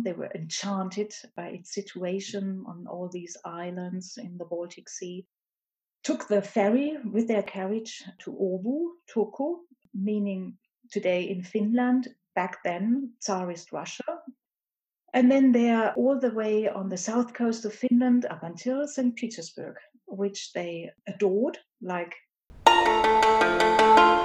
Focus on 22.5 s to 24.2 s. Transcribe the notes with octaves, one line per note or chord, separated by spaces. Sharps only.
F4 A#5
A3
A3
A3
F3
A3
A3
F4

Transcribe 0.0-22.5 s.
They were enchanted by its situation on all these islands in the Baltic Sea. Took the ferry with their carriage to Åbo, Turku, meaning today in Finland, back then Tsarist Russia. And then they are all the way on the south coast of Finland up until St. Petersburg, which they adored like